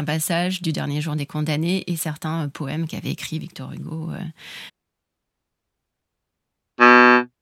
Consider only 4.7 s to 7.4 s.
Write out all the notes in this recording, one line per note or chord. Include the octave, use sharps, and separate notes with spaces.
B2